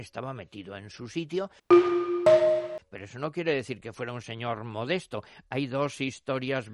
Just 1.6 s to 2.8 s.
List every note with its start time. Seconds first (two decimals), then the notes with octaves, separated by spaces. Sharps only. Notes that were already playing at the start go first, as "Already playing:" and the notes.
1.71 F4
2.26 D#5